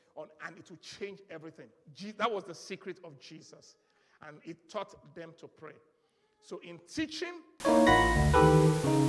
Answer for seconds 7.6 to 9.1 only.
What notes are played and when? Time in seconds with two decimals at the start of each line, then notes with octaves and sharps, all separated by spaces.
7.65 A#3 D#4 E4 C#5
7.87 A1 F4 F#5 B5 A#6
8.16 D2
8.34 D#3 E3 G4 A4 B4
8.84 C#3 D#4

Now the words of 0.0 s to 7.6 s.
on, and it will change everything. that was the secret of Jesus. And He taught them to pray. So, in teaching